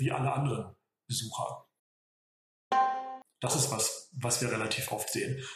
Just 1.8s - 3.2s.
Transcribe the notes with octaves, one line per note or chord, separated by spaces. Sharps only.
C4